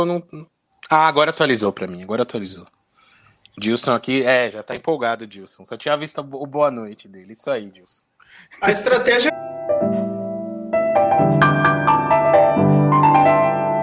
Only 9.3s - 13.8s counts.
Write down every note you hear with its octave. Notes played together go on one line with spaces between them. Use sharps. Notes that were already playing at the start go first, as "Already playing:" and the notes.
Already playing: E5 G5
D5
A2 G3 E5
E5
D5 G5
G5
E2 D3 G3 E5
D6 G6
D6 G6
A5 D6
E5 A5
E5
D5 G5
G2 D3 G3
C6
A5
G5
E5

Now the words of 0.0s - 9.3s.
Não... Ah, agora atualizou para mim. Agora atualizou. Dilson aqui, é, já tá empolgado, Dilson. Só tinha visto o boa noite dele. Isso aí, Dilson. A estratégia